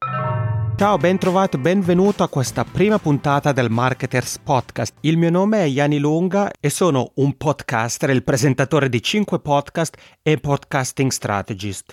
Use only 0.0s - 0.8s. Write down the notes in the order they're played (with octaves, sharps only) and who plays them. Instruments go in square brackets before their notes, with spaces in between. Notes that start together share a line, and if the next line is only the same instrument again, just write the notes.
[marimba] C3
F#3
D#3
A2
F#2